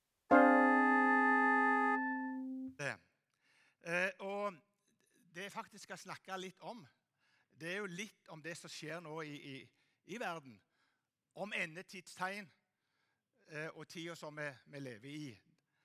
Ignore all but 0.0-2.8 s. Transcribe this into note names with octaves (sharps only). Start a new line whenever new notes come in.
C4 D4 G#4 C5 F5 A5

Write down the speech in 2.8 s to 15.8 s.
det. Eh, og det jeg faktisk skal snakke litt om, det er jo litt om det som skjer nå i, i, i verden. Om endetidstegn eh, og tida som vi, vi, lever i.